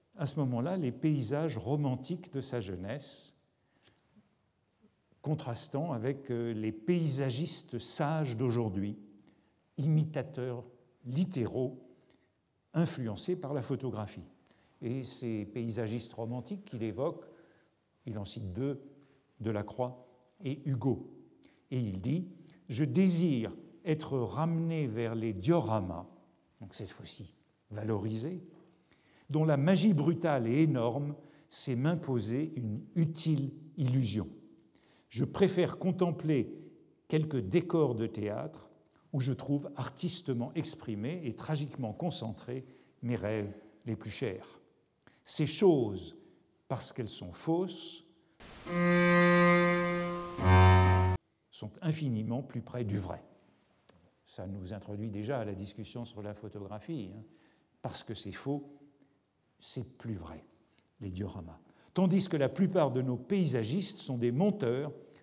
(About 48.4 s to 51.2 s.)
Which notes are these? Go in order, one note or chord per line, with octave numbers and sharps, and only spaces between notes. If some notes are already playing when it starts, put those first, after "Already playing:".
F3
F#2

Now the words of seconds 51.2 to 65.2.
sont infiniment plus près du vrai. Ça nous introduit déjà à la discussion sur la photographie. Hein. Parce que c'est faux, c'est plus vrai, les dioramas tandis que la plupart de nos paysagistes sont des menteurs,